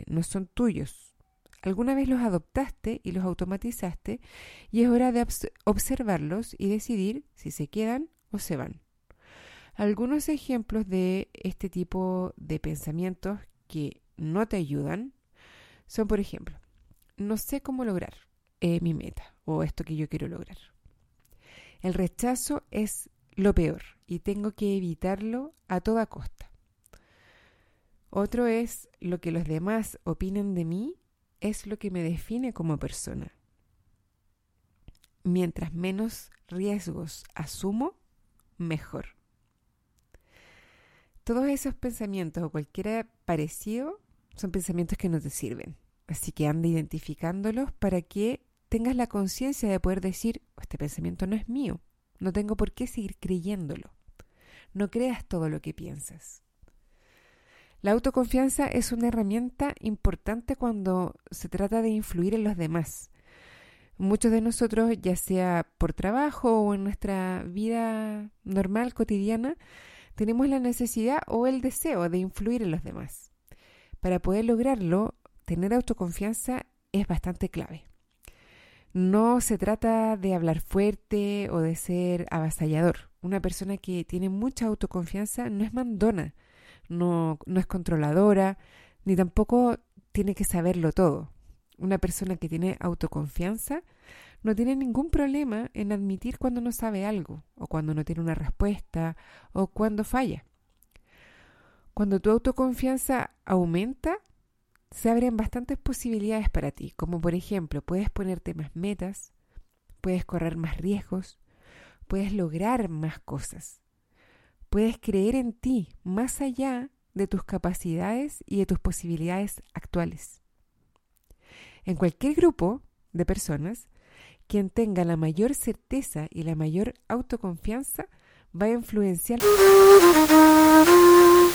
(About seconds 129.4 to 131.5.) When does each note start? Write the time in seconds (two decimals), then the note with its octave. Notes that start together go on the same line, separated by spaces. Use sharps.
129.42 G#4
129.57 G4
130.01 F4
130.14 D#4
130.28 D#4
130.86 F4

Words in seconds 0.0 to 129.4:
no son tuyos. Alguna vez los adoptaste y los automatizaste y es hora de observarlos y decidir si se quedan o se van. Algunos ejemplos de este tipo de pensamientos que no te ayudan son, por ejemplo, no sé cómo lograr eh, mi meta o esto que yo quiero lograr. El rechazo es lo peor y tengo que evitarlo a toda costa. Otro es lo que los demás opinen de mí es lo que me define como persona. Mientras menos riesgos asumo, mejor. Todos esos pensamientos o cualquiera parecido son pensamientos que no te sirven. Así que anda identificándolos para que tengas la conciencia de poder decir, este pensamiento no es mío, no tengo por qué seguir creyéndolo. No creas todo lo que piensas. La autoconfianza es una herramienta importante cuando se trata de influir en los demás. Muchos de nosotros, ya sea por trabajo o en nuestra vida normal, cotidiana, tenemos la necesidad o el deseo de influir en los demás. Para poder lograrlo, tener autoconfianza es bastante clave. No se trata de hablar fuerte o de ser avasallador. Una persona que tiene mucha autoconfianza no es mandona, no, no es controladora, ni tampoco tiene que saberlo todo. Una persona que tiene autoconfianza no tiene ningún problema en admitir cuando no sabe algo, o cuando no tiene una respuesta, o cuando falla. Cuando tu autoconfianza aumenta, se abren bastantes posibilidades para ti, como por ejemplo, puedes ponerte más metas, puedes correr más riesgos, puedes lograr más cosas, puedes creer en ti más allá de tus capacidades y de tus posibilidades actuales. En cualquier grupo de personas, quien tenga la mayor certeza y la mayor autoconfianza va a influenciar